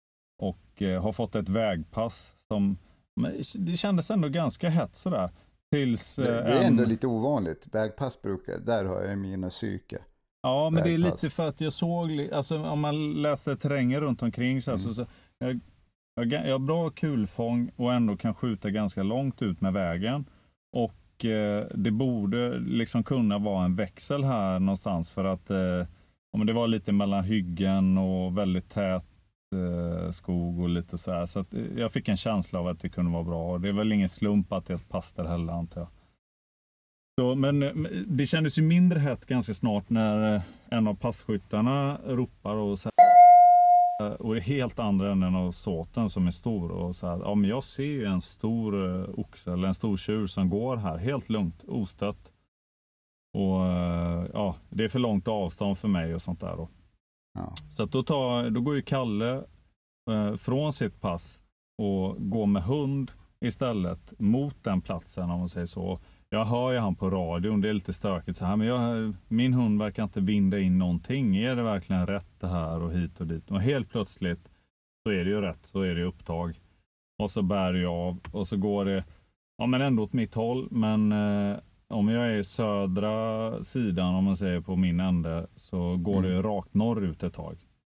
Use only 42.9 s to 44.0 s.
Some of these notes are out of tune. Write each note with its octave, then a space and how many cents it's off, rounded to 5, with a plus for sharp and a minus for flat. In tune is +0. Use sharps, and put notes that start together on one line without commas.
F5 +30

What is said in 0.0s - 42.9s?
Och eh, har fått ett vägpass som, det kändes ändå ganska hett sådär. Tills, Det, eh, det är ändå en- lite ovanligt. Vägpass brukar, där har jag mina psyke. Ja, men det är vägpass. lite för att jag såg, alltså om man läser terrängen runt omkring så, här, så, så jag, jag, jag har bra kulfång och ändå kan skjuta ganska långt ut med vägen. Och eh, det borde liksom kunna vara en växel här någonstans för att eh, men det var lite mellan hyggen och väldigt tät eh, skog och lite så här. Så eh, jag fick en känsla av att det kunde vara bra. Och det är väl ingen slump att det är ett pass där heller antar jag. Så, men eh, det kändes ju mindre hett ganska snart när eh, en av passkyttarna ropar och, så